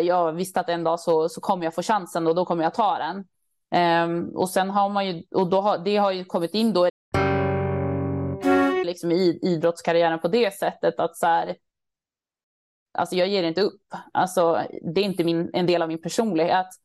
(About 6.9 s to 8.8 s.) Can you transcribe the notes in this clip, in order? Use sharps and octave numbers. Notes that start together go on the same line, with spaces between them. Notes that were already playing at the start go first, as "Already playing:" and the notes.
F#2 C#3 G3
C#4 F#4